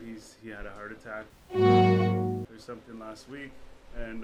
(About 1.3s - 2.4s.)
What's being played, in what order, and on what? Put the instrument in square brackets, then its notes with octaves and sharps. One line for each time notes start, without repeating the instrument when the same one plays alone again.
[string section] G#2 F#3 A#3 F#4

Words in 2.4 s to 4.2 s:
or something last week and